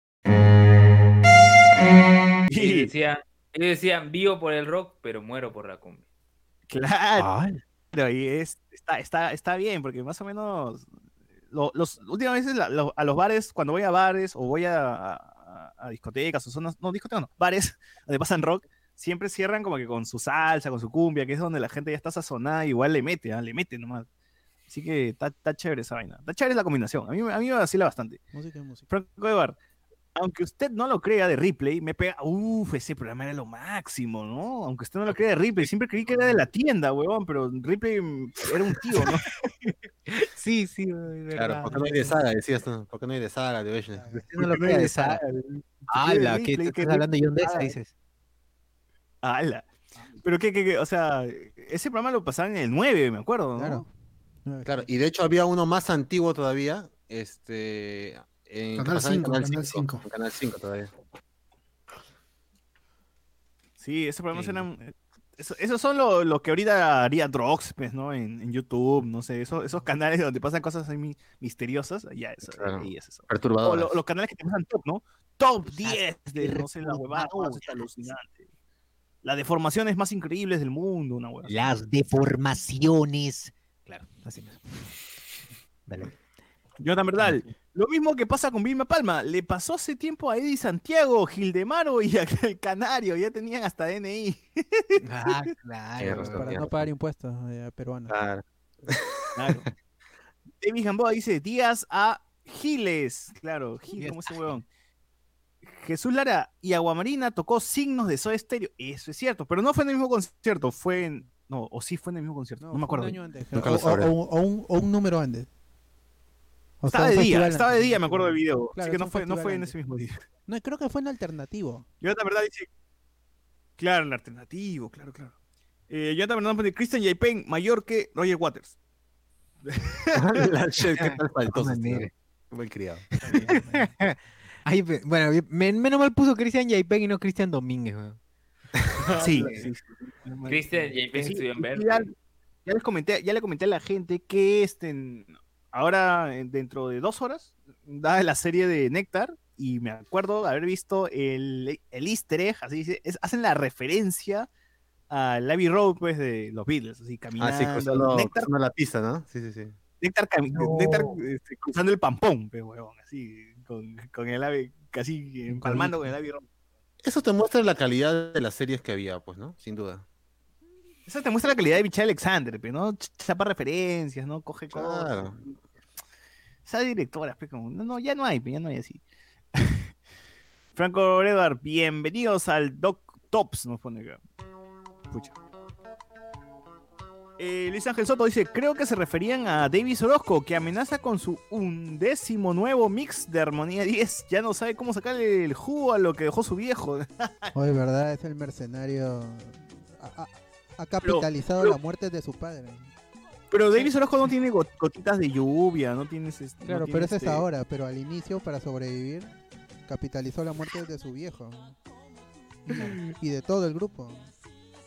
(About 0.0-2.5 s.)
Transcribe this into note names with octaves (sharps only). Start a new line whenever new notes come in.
G#2
F5
F#3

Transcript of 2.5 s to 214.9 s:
ellos decían, vivo por el rock, pero muero por la cumbia. Claro. Y es, está, está, está bien, porque más o menos los últimas veces a los bares, cuando voy a bares o voy a, discotecas o zonas, no, discotecas no, bares donde pasan rock, siempre cierran como que con su salsa, con su cumbia, que es donde la gente ya está sazonada, igual le mete, ¿ah? le mete nomás. Así que está, chévere esa vaina. Está chévere la combinación. A mí, a mí me vacila bastante. Música y música. Franco de Bar aunque usted no lo crea de Ripley, me pega, uff, ese programa era lo máximo, ¿no? Aunque usted no lo crea de Ripley, siempre creí que era de la tienda, huevón, pero Ripley era un tío, ¿no? sí, sí, Claro, ¿por qué no hay de Saga? Decías tú, ¿por qué no hay de Saga, de Usted no lo crea de Saga. ¡Hala! ¿Qué te estás hablando de John Dessa, dices? ¡Hala! Pero qué, qué, o sea, ese programa lo pasaban en el 9, me acuerdo, ¿no? Claro. Claro, y de hecho había uno más antiguo todavía, este, en Canal 5, Canal 5. Canal 5 todavía. Sí, esos programas eran. Esos son lo, lo, que ahorita haría Drox, pues, ¿no? En, en, YouTube, no sé, esos, esos canales donde pasan cosas ahí misteriosas, ya eso, claro. ahí es eso. O lo, los canales que te pasan top, ¿no? Top 10 de, no sé, la huevada, es alucinante. Las deformaciones más increíbles del mundo, una huevada. Las deformaciones. Claro, así mismo. Dale. Jonathan Verdad, lo mismo que pasa con Vilma Palma, le pasó hace tiempo a Eddie Santiago, Gildemaro y el Canario, ya tenían hasta DNI. Ah, claro, para no pagar impuestos eh, peruanos. Claro. claro. David Gamboa dice, días a Giles, claro, Giles, como ese huevón. Jesús Lara y Aguamarina tocó signos de Soda Stereo. Eso es cierto, pero no fue en el mismo concierto, fue en. No, o sí fue en el mismo concierto, no, me acuerdo. o, un, número antes. Estaba de día, estaba de día, me acuerdo del video. así que no fue, no fue en ese mismo día. No, creo que fue en alternativo. Yo la verdad dice. Claro, en alternativo, claro, claro. Eh, yo también pone Christian J. mayor que Roger Waters. la ¿qué tal faltoso? Buen criado. bueno, menos mal puso Cristian J. y no Cristian Domínguez. sí. Cristian J. estudió en Berkeley. Ya, les comenté, ya le comenté a la gente que este, ahora, dentro de dos horas, da la serie de Néctar y me acuerdo de haber visto el, el easter egg, así dice, hacen la referencia al Abbey Road, pues, de los Beatles, así caminando. Ah, sí, cruzando, cruzando la pista, ¿no? Sí, sí, sí. Néctar, este, cruzando el pampón, pues, huevón, así, con, con, el ave, casi empalmando con el Abbey Road. Eso te muestra la calidad de las series que había, pues, ¿no? Sin duda. Eso te muestra la calidad de Michelle Alexander, pero ¿no? Chapa referencias, ¿no? Coge cosas. Esa directora, pues, como, no, no, ya no hay, ya no hay así. Franco Edward, bienvenidos al Doc Tops, nos pone acá. Eh, Luis Ángel Soto dice, creo que se referían a Davis Orozco, que amenaza con su undécimo nuevo mix de Armonía 10. Ya no sabe cómo sacarle el jugo a lo que dejó su viejo. Oye, verdad, es el mercenario... Ha, capitalizado la muerte de su padre. Pero Davis Orozco no tiene gotitas de lluvia, no tiene... Claro, pero eso es este ahora, pero al inicio, para sobrevivir, capitalizó la muerte de su viejo. y de todo el grupo.